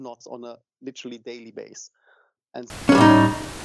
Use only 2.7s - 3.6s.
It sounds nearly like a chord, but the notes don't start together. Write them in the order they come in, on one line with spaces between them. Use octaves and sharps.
C#4 G#3 G3 A2 D#4